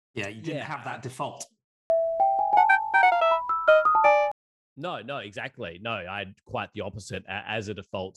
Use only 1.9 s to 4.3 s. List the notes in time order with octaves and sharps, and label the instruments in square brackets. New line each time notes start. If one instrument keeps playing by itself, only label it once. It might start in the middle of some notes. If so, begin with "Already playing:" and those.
Already playing: [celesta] E5
G5
G#5
G#5
[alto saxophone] F#5 [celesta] A5
[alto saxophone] G5
[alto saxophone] G5 [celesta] A#5
[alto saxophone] F#5
F5
E5
[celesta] B5
E6
[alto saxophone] D#5 [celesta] F6
[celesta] D#6
A5
[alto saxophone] D5 [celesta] G#5